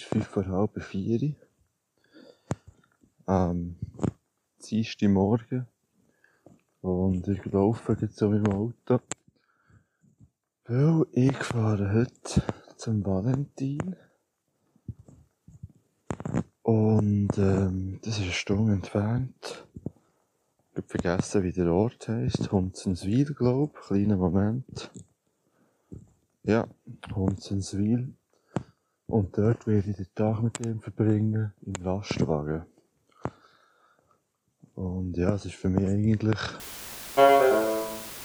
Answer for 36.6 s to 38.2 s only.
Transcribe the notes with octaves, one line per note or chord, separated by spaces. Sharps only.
C#3
C#3
C3
A2